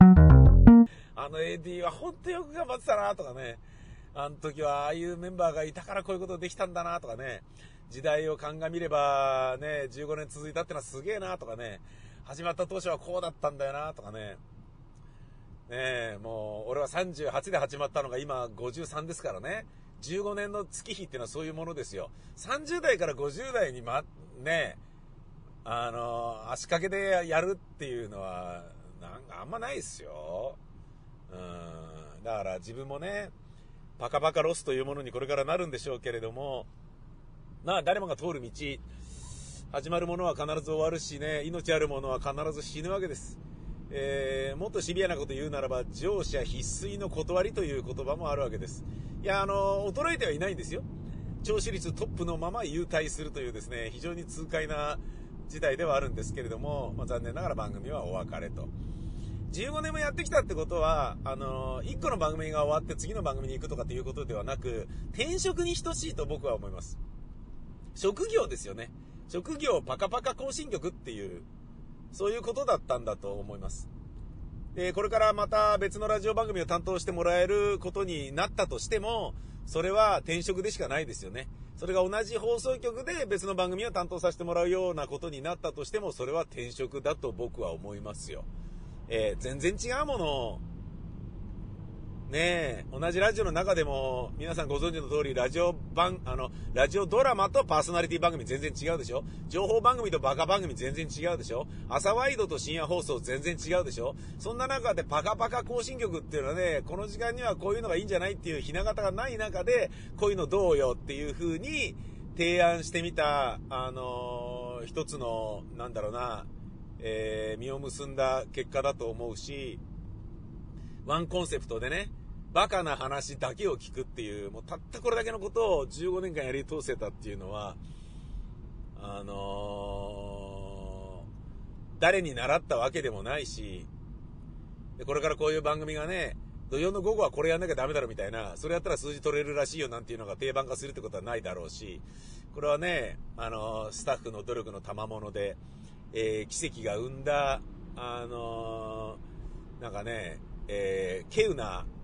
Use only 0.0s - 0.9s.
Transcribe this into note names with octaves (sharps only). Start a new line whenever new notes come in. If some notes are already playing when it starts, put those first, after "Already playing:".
F#3
D#2
C2
F1
A#3